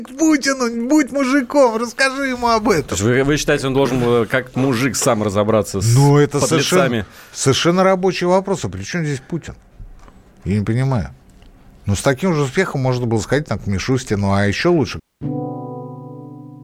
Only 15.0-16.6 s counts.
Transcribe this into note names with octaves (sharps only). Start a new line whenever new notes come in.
B2 D3 B3 C4